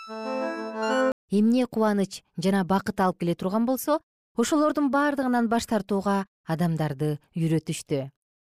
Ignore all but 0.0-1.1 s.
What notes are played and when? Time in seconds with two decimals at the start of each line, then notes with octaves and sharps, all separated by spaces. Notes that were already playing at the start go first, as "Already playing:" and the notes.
Already playing: E6
0.09 A3
0.25 C4
0.41 E4
0.57 A3
0.73 A3
0.82 F6
0.89 C4 F#6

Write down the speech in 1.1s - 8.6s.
эмне кубаныч жана бакыт алып келе турган болсо ошолордун бардыгынан баш тартууга адамдарды үйрөтүштү.